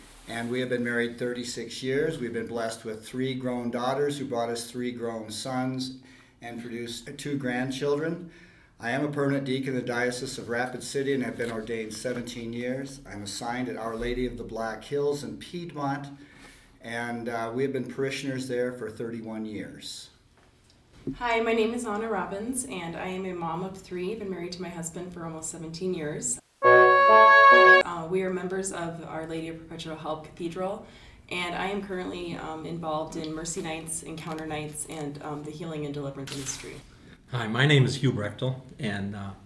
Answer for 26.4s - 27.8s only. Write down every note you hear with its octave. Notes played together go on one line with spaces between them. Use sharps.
B2 C#5
A3
B2